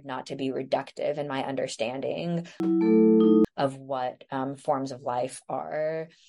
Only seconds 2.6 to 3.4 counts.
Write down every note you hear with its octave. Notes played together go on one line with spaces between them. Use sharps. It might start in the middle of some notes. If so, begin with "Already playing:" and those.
Already playing: F#3 E4
A3 A4
D#4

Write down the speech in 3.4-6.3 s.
of what um, forms of life are,